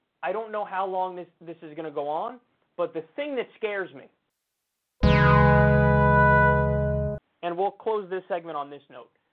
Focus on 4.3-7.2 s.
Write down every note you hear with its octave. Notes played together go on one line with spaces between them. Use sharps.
D2 C#3 E3 G#3 B4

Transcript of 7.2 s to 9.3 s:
and we'll close this segment on this note,